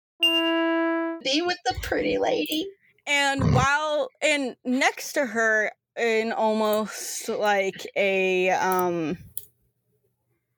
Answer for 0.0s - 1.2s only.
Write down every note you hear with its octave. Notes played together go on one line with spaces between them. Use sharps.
E4 F7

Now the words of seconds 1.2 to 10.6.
be with the pretty lady. and while and next to her in almost like a um